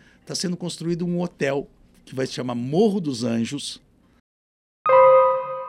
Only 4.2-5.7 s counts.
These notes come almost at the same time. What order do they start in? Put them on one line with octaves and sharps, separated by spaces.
D#6 C5 B5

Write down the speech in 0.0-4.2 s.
está sendo construído um hotel que vai se chamar Morro dos Anjos,